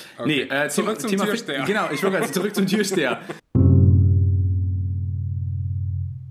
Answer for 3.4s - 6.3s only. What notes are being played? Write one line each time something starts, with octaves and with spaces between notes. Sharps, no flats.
F#2 A2 C3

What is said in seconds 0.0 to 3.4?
Okay. Nee, äh, zurück zum Thema Türsteher. Genau, ich wollte also zurück zum Türsteher.